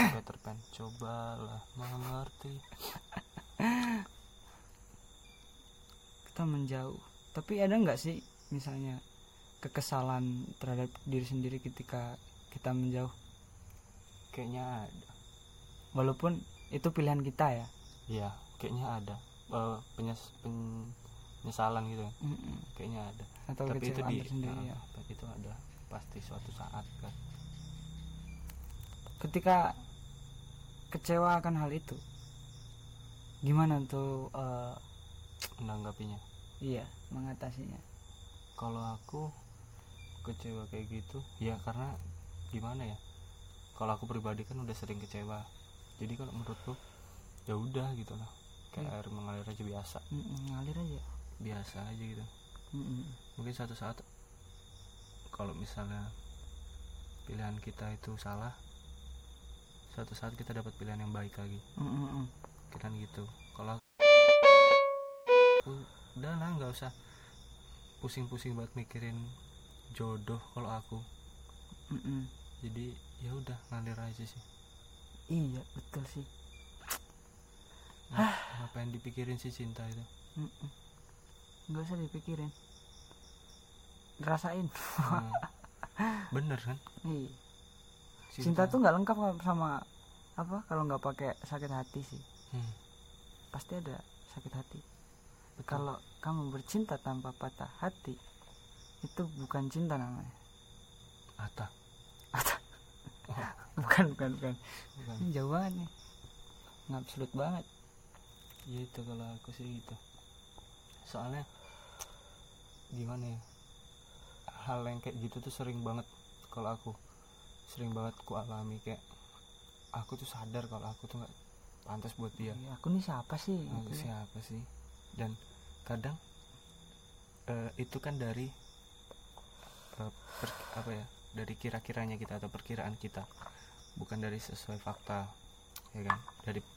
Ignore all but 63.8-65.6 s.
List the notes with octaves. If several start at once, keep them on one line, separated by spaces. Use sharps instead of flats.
D5
C#5
B4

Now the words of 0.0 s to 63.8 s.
Peter Pan cobalah mengerti Kita menjauh. Tapi ada nggak sih misalnya kekesalan terhadap diri sendiri ketika kita menjauh? kayaknya ada. Walaupun itu pilihan kita ya. ya kayaknya ada. Eh, penyes- penyesalan gitu kan Mm-mm. kayaknya ada. Atau tapi itu di tersendiri nah, ya itu ada. Pasti suatu saat kan. Ketika kecewa akan hal itu gimana tuh eh, menanggapinya iya mengatasinya. Kalau aku kecewa kayak gitu ya karena gimana ya? Kalau aku pribadi kan udah sering kecewa. Jadi kalau menurutku ya udah gitu lah. Kayak Hmm. air mengalir aja biasa. Ngalir aja. Biasa aja gitu. Mm-mm. mungkin suatu saat kalau misalnya pilihan kita itu salah suatu saat kita dapat pilihan yang baik lagi. Mm-mm. kan gitu. Kalau